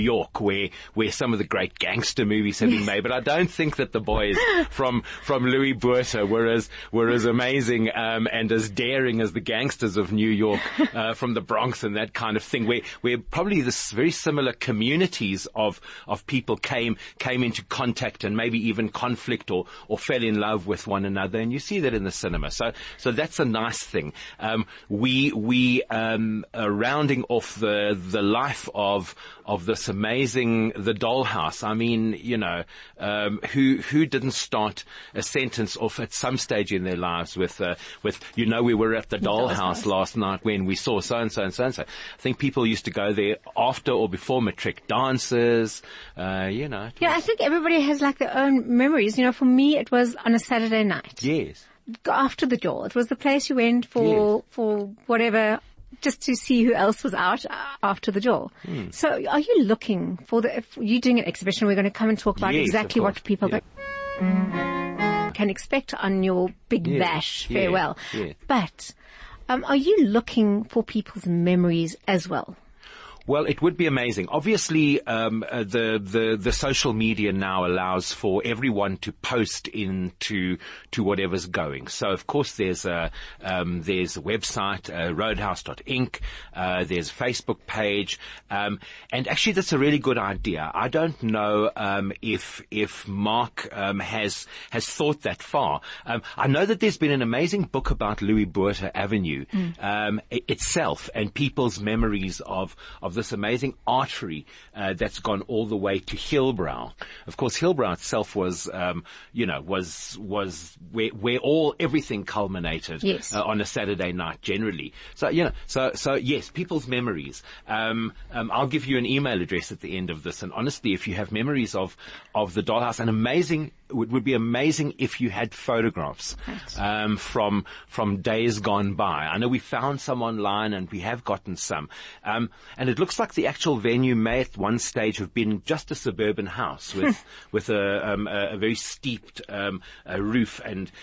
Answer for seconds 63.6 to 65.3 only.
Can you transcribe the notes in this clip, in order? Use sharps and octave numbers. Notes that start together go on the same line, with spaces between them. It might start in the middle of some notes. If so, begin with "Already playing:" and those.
C#5
F#3 G#3
F3 C#4 F4
E3 G#3 G#4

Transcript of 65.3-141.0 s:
can expect on your big bash farewell. Yeah. But, um, are you looking for people's memories as well? Well, it would be amazing. Obviously, um, uh, the the the social media now allows for everyone to post into to whatever's going. So, of course, there's a um, there's a website, uh, Roadhouse.inc. Uh, there's a Facebook page, um, and actually, that's a really good idea. I don't know um, if if Mark um, has has thought that far. Um, I know that there's been an amazing book about Louis Botha Avenue um, i- itself and people's memories of of this amazing artery uh, that's gone all the way to Hillbrow. Of course, Hillbrow itself was, um, you know, was was where where all everything culminated Yes. uh, on a Saturday night generally. So you know, so so yes, people's memories. Um, um, I'll give you an email address at the end of this, and honestly, if you have memories of of the dollhouse, and amazing. It would, would be amazing if you had photographs Right. um, from from days gone by. I know we found some online, and we have gotten some. Um, and it looks like the actual venue may at one stage have been just a suburban house with with a, um, a, a very steeped um, uh roof and